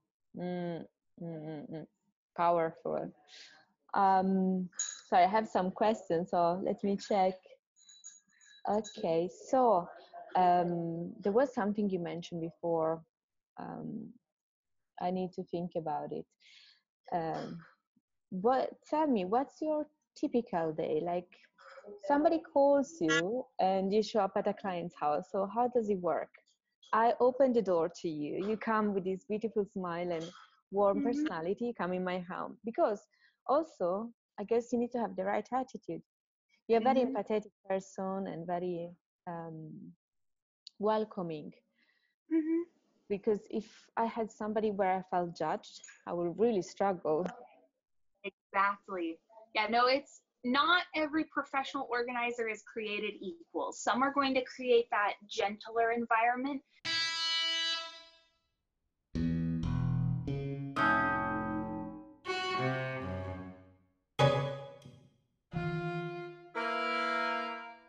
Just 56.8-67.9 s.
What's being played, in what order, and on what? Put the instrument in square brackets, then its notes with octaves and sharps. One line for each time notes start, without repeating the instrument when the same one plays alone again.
[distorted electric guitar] E4
[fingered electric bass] E2
E1
C#3
[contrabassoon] F1 [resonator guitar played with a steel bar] A2 C#4 [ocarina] D#4 [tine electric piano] D#6 G6
[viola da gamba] F#4
C3
F#2
[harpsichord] G#4 B4 C#5 D5
[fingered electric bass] D#3 E3 [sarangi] F4
[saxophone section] A#3 E4 A#4 B4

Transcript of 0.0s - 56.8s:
Mm, mm, mm, mm. Powerful. Um, so I have some questions. So let me check. Okay, so um, there was something you mentioned before. Um, I need to think about it. Um, but tell me, what's your typical day? Like somebody calls you and you show up at a client's house. So how does it work? I open the door to you. You come with this beautiful smile and warm mm-hmm. personality. Come in my home because also I guess you need to have the right attitude you're a very mm-hmm. empathetic person and very um, welcoming mm-hmm. because if i had somebody where i felt judged i would really struggle exactly yeah no it's not every professional organizer is created equal some are going to create that gentler environment